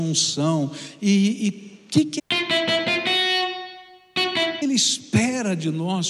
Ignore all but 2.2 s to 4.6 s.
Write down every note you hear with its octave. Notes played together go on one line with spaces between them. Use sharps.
F4
E4
E4
F4
F#4
F#4
E4